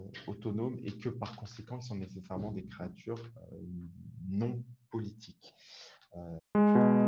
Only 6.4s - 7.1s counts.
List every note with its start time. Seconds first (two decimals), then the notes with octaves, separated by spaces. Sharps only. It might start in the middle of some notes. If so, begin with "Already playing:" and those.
6.55 G#3
6.75 B2